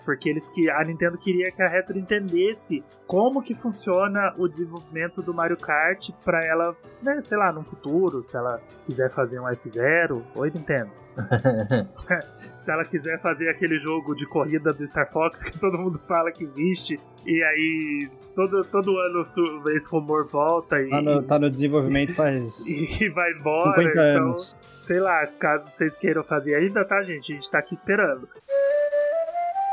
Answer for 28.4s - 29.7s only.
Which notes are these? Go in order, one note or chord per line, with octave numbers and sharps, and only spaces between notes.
C#5
D5
D5
E5
E5
F5
G5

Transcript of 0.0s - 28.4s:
Porque eles que a Nintendo queria que a Retro entendesse como que funciona o desenvolvimento do Mario Kart para ela, né, sei lá, no futuro, se ela quiser fazer um F0, oi Nintendo. se ela quiser fazer aquele jogo de corrida do Star Fox que todo mundo fala que existe, E aí todo, todo ano esse rumor volta e. Tá no, tá no desenvolvimento faz. E vai embora. 50 então, sei lá, caso vocês queiram fazer ainda, tá, gente? A gente tá aqui esperando.